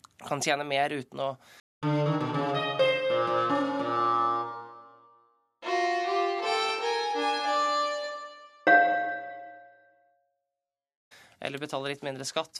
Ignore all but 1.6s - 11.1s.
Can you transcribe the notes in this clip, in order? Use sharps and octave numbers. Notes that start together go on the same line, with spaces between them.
D3
D#3
B2
C#3
D#5
C5
A#2
A#2
C#4
A#2
F4 F#4
F4 G4
A4 G5
A#4 G#5
D4 G#5
D5
C#5 F5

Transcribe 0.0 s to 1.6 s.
kan tjene mer uten å